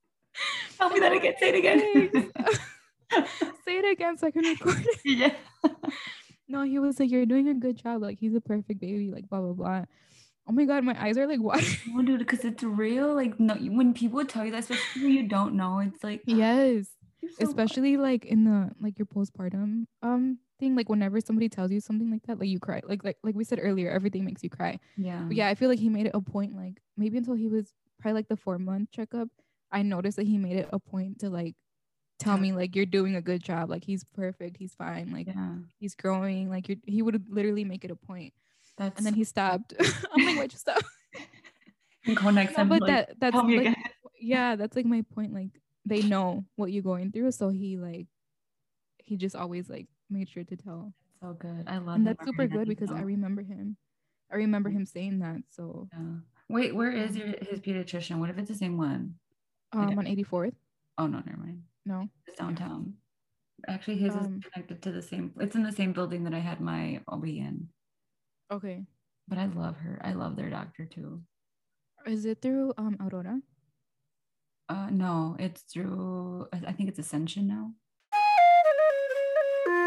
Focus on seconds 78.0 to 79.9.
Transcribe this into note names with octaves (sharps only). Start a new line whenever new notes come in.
G#5
F5
D#5
C#5
D#5
C#5
C5
C#5
D#5
C#5
F4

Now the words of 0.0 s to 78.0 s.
Tell me that again. Say it again. Say it again so I can record it. Yeah. no, he was like, "You're doing a good job. Like he's a perfect baby. Like blah blah blah." oh my god, my eyes are like watering. No, dude, because it's real. Like, no, when people tell you that, especially when you don't know, it's like yes, so especially like in the like your postpartum um thing. Like whenever somebody tells you something like that, like you cry. Like like like we said earlier, everything makes you cry. Yeah, but yeah. I feel like he made it a point. Like maybe until he was probably like the four month checkup, I noticed that he made it a point to like tell me like you're doing a good job like he's perfect he's fine like yeah. he's growing like you he would literally make it a point that's and then he stopped. I'm like, why'd you stop? And next but like, that that's like, yeah, that's like my point. Like they know what you're going through, so he like he just always like made sure to tell. So good. I love. And that's super good because. I remember him. I remember him saying that. So. Yeah. Wait, where is your his pediatrician? What if it's the same one? Um, on 84th. Oh no, never mind. No, it's downtown. Actually, his um, is connected to the same. It's in the same building that I had my OB in. Okay. But I love her. I love their doctor too. Is it through um Aurora? Uh no, it's through I think it's Ascension now.